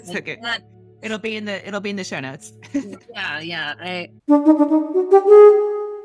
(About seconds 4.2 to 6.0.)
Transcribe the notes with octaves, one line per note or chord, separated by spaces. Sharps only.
D4
D#4
D4
D#4
F#4
G4
G#4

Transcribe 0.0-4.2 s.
It's okay. can't It'll be in the it'll be in the show notes. yeah yeah i